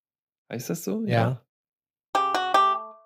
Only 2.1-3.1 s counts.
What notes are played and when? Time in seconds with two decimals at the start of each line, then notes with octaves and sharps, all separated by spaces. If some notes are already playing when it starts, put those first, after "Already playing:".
2.15 C#3 G4
2.34 F#4
2.54 A3 G4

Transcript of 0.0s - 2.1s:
Heißt das so? Ja. ja.